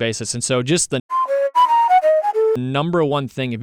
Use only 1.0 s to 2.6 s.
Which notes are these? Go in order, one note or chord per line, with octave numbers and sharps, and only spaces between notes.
C6
C#5
B5
A#5
F#5
D#5
G#5
A4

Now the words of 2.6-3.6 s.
number one thing, if